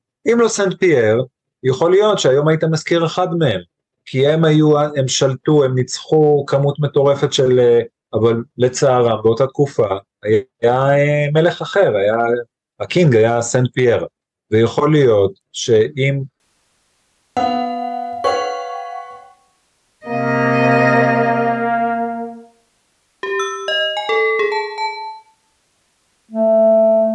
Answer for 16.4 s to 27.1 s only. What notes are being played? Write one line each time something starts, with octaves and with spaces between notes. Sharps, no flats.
B3 F5 F#5
B4 C#5 F#5 G5 C#6
C3 A#3 D#5
G4
E6
D#5
G#5
A4
G#4
A5
A5
A3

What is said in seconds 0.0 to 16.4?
אם לא סנט פייר, יכול להיות שהיום היית מזכיר אחד מהם. כי הם היו, הם שלטו, הם ניצחו כמות מטורפת של, אה, אבל לצערם באותה תקופה היה אה, מלך אחר, היה, ה king היה סנט פייר, ויכול להיות שאם